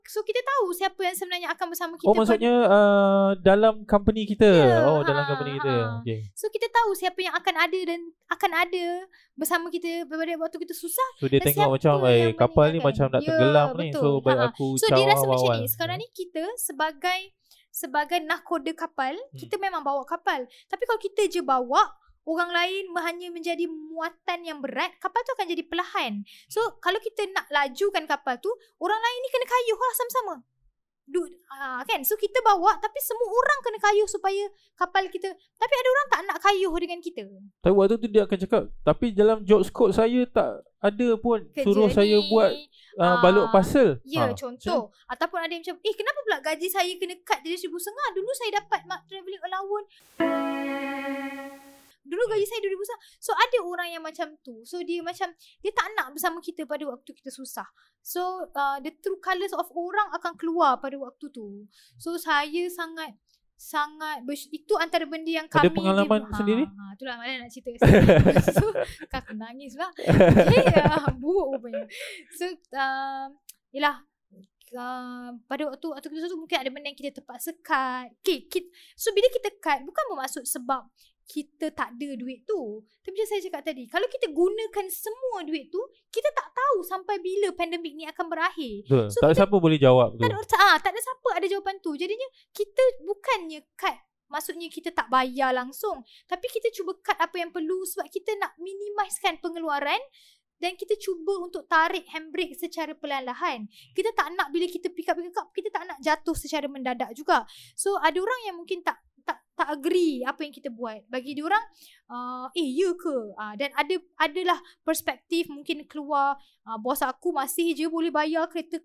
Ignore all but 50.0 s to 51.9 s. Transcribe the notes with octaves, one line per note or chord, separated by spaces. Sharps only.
C#4 E4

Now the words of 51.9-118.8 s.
Dulu gaji saya RM2,500 So ada orang yang macam tu. So dia macam Dia tak nak bersama kita pada waktu kita susah. So uh, the true colours of orang akan keluar pada waktu tu. So saya sangat sangat bers- itu antara benda yang Ada kami pengalaman ha, sendiri? ha, itulah mana nak cerita so kak nangis pula okay, uh, buruk rupanya so uh, yelah uh, pada waktu waktu kita tu mungkin ada benda yang kita terpaksa cut. Okay, kita, so bila kita cut bukan bermaksud sebab kita tak ada duit tu. Tapi macam saya cakap tadi, kalau kita gunakan semua duit tu, kita tak tahu sampai bila pandemik ni akan berakhir. Betul. So tak kita- siapa boleh jawab tu. Tak ada ah, tak ada siapa ada jawapan tu. Jadinya kita bukannya cut Maksudnya kita tak bayar langsung Tapi kita cuba cut apa yang perlu Sebab kita nak minimizekan pengeluaran dan kita cuba untuk tarik handbrake secara perlahan-lahan. Kita tak nak bila kita pick up pick up, kita tak nak jatuh secara mendadak juga. So ada orang yang mungkin tak tak agree apa yang kita buat. Bagi dia orang uh, eh ya ke? Uh, dan ada adalah perspektif mungkin keluar uh, bos aku masih je boleh bayar kereta